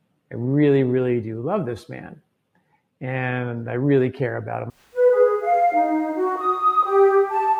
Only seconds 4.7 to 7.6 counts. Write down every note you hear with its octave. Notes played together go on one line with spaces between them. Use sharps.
B4
G#4
F5
D#4
F#4
D#6
G4
A5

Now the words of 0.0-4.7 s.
I really, really do love this man. And I really care about him.